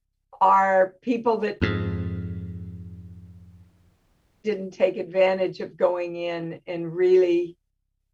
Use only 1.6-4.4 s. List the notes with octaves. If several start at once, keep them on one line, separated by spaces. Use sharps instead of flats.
F2 G#2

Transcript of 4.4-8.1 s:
didn't take advantage of going in and really